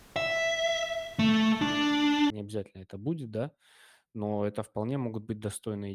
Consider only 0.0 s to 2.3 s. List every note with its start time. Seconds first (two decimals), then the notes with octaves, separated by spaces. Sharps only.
0.16 E5
1.19 A3
1.61 D4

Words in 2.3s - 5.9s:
не обязательно это будет, да, но это вполне могут быть достойные